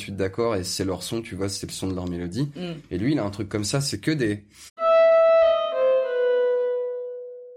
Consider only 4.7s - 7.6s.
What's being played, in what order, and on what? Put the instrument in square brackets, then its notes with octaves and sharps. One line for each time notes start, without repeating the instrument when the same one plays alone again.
[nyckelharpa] E5
E5
D#5
C5
B4